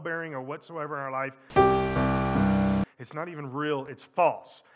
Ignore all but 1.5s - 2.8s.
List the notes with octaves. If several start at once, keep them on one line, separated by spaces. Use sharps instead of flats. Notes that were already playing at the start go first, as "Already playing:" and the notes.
C2 G4
C2
G2